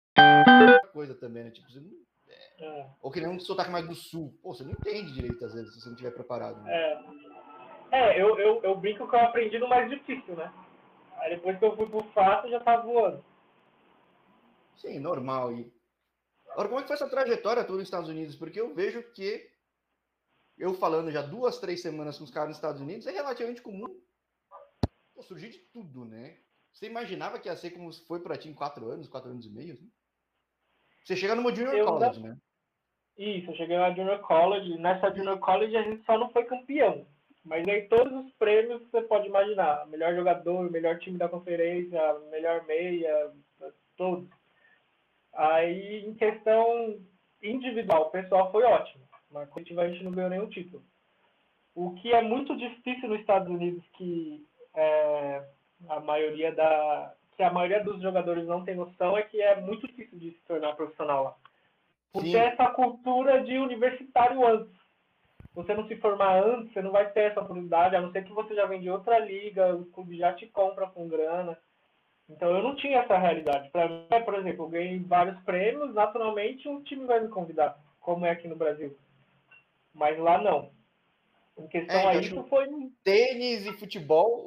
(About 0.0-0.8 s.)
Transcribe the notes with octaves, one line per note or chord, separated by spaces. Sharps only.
D3 G5
B3 G5
A4
B4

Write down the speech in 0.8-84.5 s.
coisa também, né? Tipo, você não, é, é. Ou que nem um sotaque mais do sul. Pô, você não entende direito às vezes se você não estiver preparado. Né? É, é eu, eu, eu brinco que eu aprendi no mais difícil, né? Aí depois que eu fui pro fácil, já tava voando. Sim, normal. E... Agora, como é que foi essa trajetória toda nos Estados Unidos? Porque eu vejo que eu falando já duas, três semanas com os caras nos Estados Unidos é relativamente comum Pô, surgir de tudo, né? Você imaginava que ia ser como foi para ti em quatro anos, quatro anos e meio? Assim? Você chega numa Junior eu College, né? Isso, eu cheguei na Junior College. Nessa Junior College a gente só não foi campeão. Mas aí todos os prêmios você pode imaginar. Melhor jogador, melhor time da conferência, melhor meia, todos. Aí, em questão individual, pessoal foi ótimo. Mas coletiva a gente não ganhou nenhum título. O que é muito difícil nos Estados Unidos, que é, a maioria da que a maioria dos jogadores não tem noção, é que é muito difícil de se tornar profissional lá. Porque Sim. essa cultura de universitário antes. Você não se formar antes, você não vai ter essa oportunidade, a não ser que você já vem de outra liga, o clube já te compra com grana. Então eu não tinha essa realidade. Para mim, por exemplo, eu ganhei vários prêmios, naturalmente um time vai me convidar, como é aqui no Brasil. Mas lá não. Em questão é, a isso foi. Tênis e futebol,